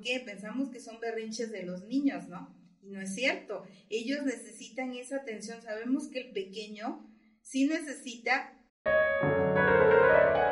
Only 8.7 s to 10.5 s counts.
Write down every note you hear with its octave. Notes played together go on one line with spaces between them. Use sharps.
C#5 D#5
F#2 D3
B4 C#5
A#4 C5
A4 B4
A#4 C5
B4 C#5
D#5
D5 E5
F#5 G#5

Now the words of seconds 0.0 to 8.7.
qué, pensamos que son berrinches de los niños, ¿no? Y no es cierto, ellos necesitan esa atención, sabemos que el pequeño sí necesita,